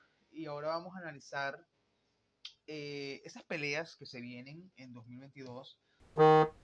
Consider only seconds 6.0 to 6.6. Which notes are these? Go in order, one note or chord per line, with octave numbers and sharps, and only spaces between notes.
D#3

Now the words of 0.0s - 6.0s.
y ahora vamos a analizar eh, esas peleas que se vienen en 2022